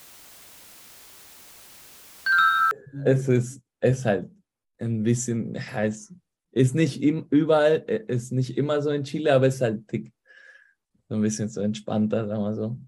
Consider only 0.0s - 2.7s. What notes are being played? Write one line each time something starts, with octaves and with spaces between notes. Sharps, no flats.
G6
F6
E6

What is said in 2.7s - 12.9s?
Es ist, es halt ein bisschen heiß. Ist nicht im, überall, ist nicht immer so in Chile, aber ist halt dick. So ein bisschen so entspannter, sagen wir so.